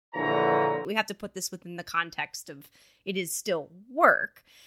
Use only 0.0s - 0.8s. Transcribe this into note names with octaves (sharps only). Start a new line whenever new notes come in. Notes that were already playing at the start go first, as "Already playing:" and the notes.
A#1 D3 E3 F4 C#5 A#5